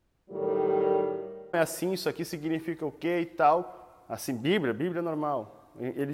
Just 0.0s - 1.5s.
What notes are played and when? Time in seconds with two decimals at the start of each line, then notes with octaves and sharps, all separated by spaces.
0.30 A2 D#3 F#3 G3